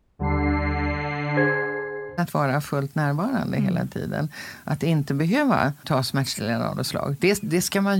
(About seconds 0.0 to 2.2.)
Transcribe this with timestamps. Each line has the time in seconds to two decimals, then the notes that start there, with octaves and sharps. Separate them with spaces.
0.19 D#2 D3 G3 C7
1.37 G#4 C5 G#6